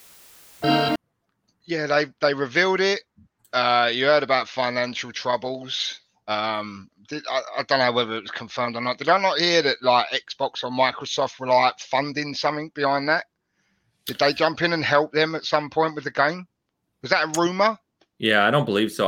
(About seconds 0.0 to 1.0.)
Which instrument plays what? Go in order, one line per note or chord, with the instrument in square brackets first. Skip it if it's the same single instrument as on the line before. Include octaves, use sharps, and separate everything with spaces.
[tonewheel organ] D3 E6 G6 [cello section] A#3 C4 D#4 [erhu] F5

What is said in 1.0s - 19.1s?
yeah, they they revealed it. Uh, you heard about financial troubles. Um, did, I, I, don't know whether it was confirmed or not. Did I not hear that like Xbox or Microsoft were like funding something behind that? Did they jump in and help them at some point with the game? Was that a rumor? Yeah, I don't believe so.